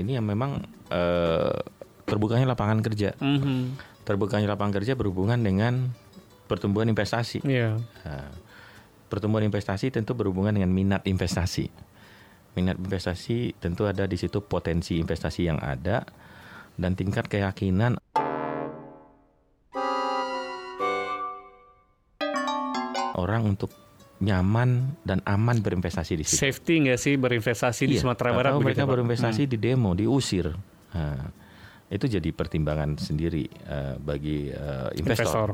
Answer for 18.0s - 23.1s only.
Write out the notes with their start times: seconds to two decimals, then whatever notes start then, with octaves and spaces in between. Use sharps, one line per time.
18.16 D#2 C#3 G4 G#4 A5
19.75 C4 C#4 G4 G#4 B5 F6
20.32 F#4
20.79 G2 C5 F#5 D6
22.21 D4 D5 D#5 G5
22.34 C4 C#6 A6
22.47 A5 D6
22.74 B3 F#4 G5 C6
22.95 C#5 G5 G#5 A#5 C6